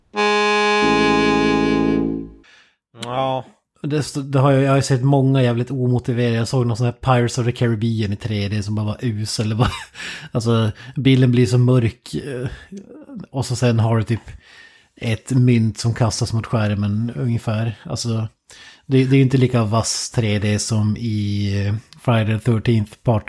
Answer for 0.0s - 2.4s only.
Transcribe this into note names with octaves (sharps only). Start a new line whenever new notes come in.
G#3
A1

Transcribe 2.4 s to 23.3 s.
Ja. Det, det har jag, jag har sett många jävligt omotiverade. Jag såg någon sån här Pirates of the Caribbean i 3D som bara var usel. Var- Alltså bilden blir så mörk. eh, Och så sen har du typ ett mynt som kastas mot skärmen ungefär. Alltså det, det är ju inte lika vass 3D som i eh, Friday the 13th Part